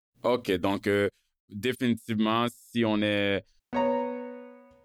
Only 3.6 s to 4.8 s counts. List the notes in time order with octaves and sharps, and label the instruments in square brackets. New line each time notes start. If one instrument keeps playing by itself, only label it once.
[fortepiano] B3 C#5 A#5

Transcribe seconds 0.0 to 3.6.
OK, donc euh, définitivement, si on est